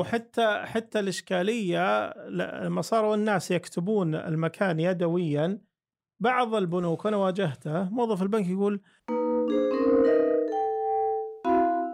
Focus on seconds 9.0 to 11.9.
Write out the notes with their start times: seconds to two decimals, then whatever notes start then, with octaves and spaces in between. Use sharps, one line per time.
9.08 A#3 D#4 B4
9.48 D4 G#4 C5
9.71 C4 C#4 D#4 A#4 C5
10.04 D#4 A#4 B4 D#5 E5
10.48 A4 G5
11.45 C4 E4 F#4 F5 B5